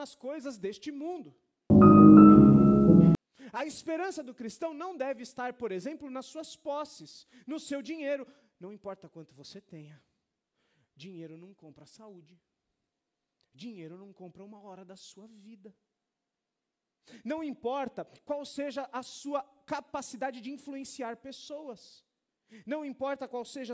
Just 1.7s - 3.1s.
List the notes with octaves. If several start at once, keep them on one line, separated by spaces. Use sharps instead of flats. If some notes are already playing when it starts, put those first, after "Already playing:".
Already playing: G#1 F#2
D#3 D#6
D#3
G#3 E6
C#2
G#3
C#3
E3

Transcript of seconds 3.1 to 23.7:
A esperança do cristão não deve estar, por exemplo, nas suas posses, no seu dinheiro. Não importa quanto você tenha. Dinheiro não compra saúde. Dinheiro não compra uma hora da sua vida. Não importa qual seja a sua capacidade de influenciar pessoas. Não importa qual seja